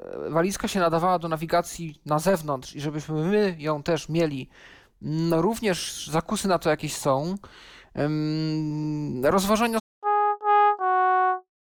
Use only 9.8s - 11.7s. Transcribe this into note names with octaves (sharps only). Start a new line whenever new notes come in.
G#4
G#4
F#4